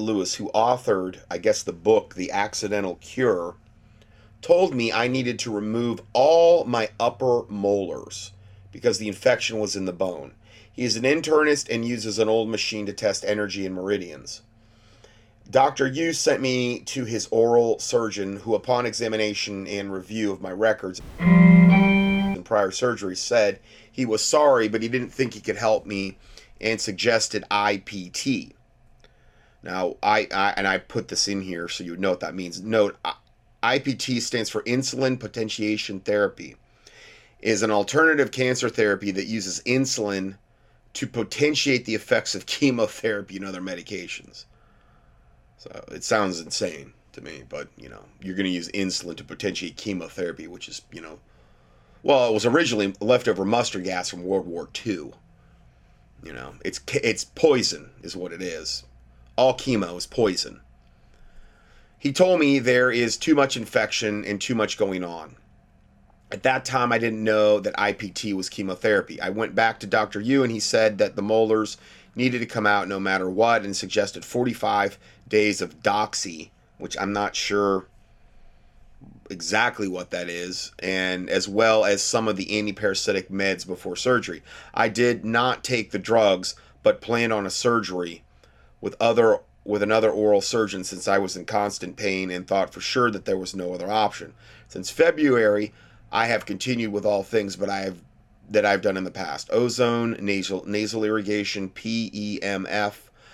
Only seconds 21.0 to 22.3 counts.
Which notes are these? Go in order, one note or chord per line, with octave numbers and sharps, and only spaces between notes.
F3 G3
G3 G5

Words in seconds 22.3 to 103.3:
and prior surgeries, said he was sorry, but he didn't think he could help me and suggested IPT. Now, I, I and I put this in here so you know what that means. Note, IPT stands for insulin potentiation therapy. Is an alternative cancer therapy that uses insulin to potentiate the effects of chemotherapy and other medications. So it sounds insane to me, but you know, you're going to use insulin to potentiate chemotherapy, which is, you know, well, it was originally leftover mustard gas from World War II. You know, it's it's poison is what it is. All chemo is poison. He told me there is too much infection and too much going on. At that time, I didn't know that IPT was chemotherapy. I went back to Dr. Yu and he said that the molars needed to come out no matter what and suggested 45 days of doxy, which I'm not sure exactly what that is, and as well as some of the antiparasitic meds before surgery. I did not take the drugs, but planned on a surgery with other with another oral surgeon since I was in constant pain and thought for sure that there was no other option. Since February, I have continued with all things, but I have that I've done in the past: ozone, nasal nasal irrigation, PEMF,